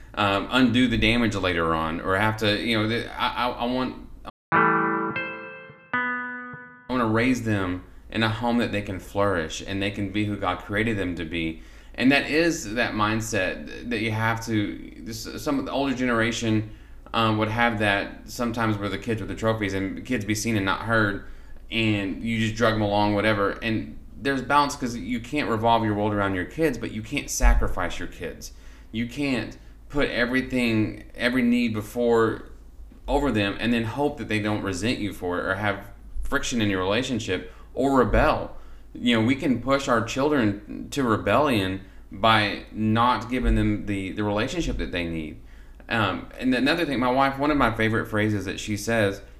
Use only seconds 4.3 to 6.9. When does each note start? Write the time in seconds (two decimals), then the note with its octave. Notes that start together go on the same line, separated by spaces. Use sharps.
4.52 E3 G3 A3
5.16 C5
5.94 B3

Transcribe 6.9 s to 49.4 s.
want to raise them in a home that they can flourish and they can be who God created them to be and that is that mindset that you have to this, some of the older generation um, would have that sometimes where the kids with the trophies and kids be seen and not heard, and you just drug them along, whatever. And there's balance because you can't revolve your world around your kids, but you can't sacrifice your kids. You can't put everything, every need before over them, and then hope that they don't resent you for it or have friction in your relationship or rebel. You know, we can push our children to rebellion by not giving them the, the relationship that they need. Um, and another thing, my wife, one of my favorite phrases that she says